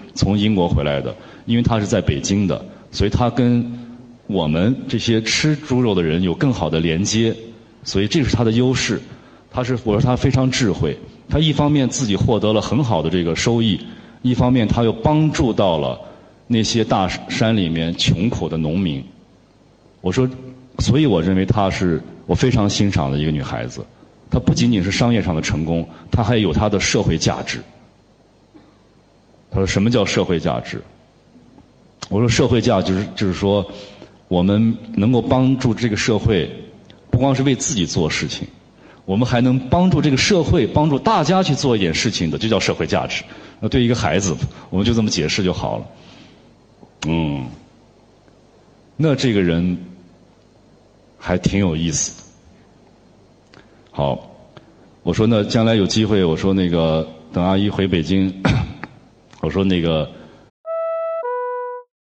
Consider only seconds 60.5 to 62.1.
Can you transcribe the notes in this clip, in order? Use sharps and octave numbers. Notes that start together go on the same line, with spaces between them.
E5
B4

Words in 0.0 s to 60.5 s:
从英国回来的，因为他是在北京的。所以他跟我们这些吃猪肉的人有更好的连接，所以这是他的优势。他是我说他非常智慧，他一方面自己获得了很好的这个收益，一方面他又帮助到了那些大山里面穷苦的农民。我说，所以我认为她是我非常欣赏的一个女孩子。她不仅仅是商业上的成功，她还有她的社会价值。他说：“什么叫社会价值？”我说社会价值就是说，我们能够帮助这个社会，不光是为自己做事情，我们还能帮助这个社会，帮助大家去做一点事情的，就叫社会价值。那对一个孩子，我们就这么解释就好了。嗯，那这个人还挺有意思。好，我说那将来有机会，我说那个等阿姨回北京，我说那个。